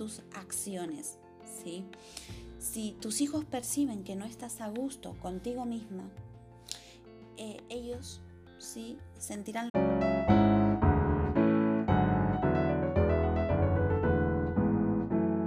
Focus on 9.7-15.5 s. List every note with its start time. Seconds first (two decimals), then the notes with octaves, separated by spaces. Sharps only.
9.74 C#2 C#3 F#3 C#4 D5
9.90 D5
10.01 E5
10.27 G#1 G#2 G#3 C#4 E4 F#5
10.82 E1 D2 D3
11.35 A2 E3 A3 C#4 E4
11.88 G#1 F#2 D3 F#5
12.33 F#5
12.42 E2 D3 F#3 B3 E5
12.55 E5
12.69 D5
12.83 C#5
12.96 E1 E2 B2 G#3 B3 D5
13.09 E5
13.23 F#5
13.36 E5
13.49 F#1 E2 D3 D5
13.62 C#5
13.76 B4
13.90 A4
14.03 E1 E2 D3 A3 B4
14.56 A1 G#2 E3 G#3 B3
15.10 F#2 E3 A3 E4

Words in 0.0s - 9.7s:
tus acciones, ¿sí? Si tus hijos perciben que no estás a gusto contigo misma, eh, ellos sí sentirán